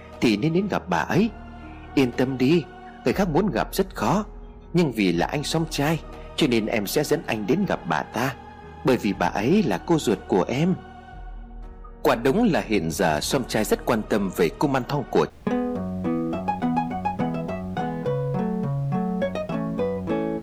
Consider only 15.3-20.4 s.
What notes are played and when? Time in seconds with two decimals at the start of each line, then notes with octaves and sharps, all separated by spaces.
15.47 G#3 B3
15.75 F#2
16.04 E3 B3
16.33 F#2 E5
16.48 G#5
16.62 E3 B3 F#5
16.77 G#5
16.90 F#2 F#5
17.05 G#5
17.19 E3 G#3 B3 F#5
17.34 E5
17.48 F#2 E5
17.77 E3 G#3 B3 F#5
18.06 C#3 B4
18.34 F#3 A3
18.63 C#3
18.92 F#3 A3
19.21 F#2 C#5
19.35 D#5
19.49 E3 A3 C#4 E5
19.78 F#2 B4
20.07 E3 A3 C#4